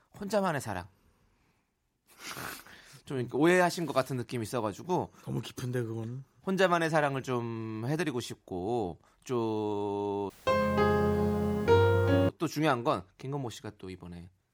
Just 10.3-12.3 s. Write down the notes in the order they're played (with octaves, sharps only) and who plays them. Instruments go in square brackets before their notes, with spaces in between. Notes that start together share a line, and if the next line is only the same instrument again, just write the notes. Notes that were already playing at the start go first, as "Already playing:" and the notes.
[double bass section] F2 C#3 G#3 [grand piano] C5
[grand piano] G#4
[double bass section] G2 F3 C4 [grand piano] A#4
[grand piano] C#4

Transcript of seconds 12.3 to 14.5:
또 중요한 건 김건모 씨가 또 이번에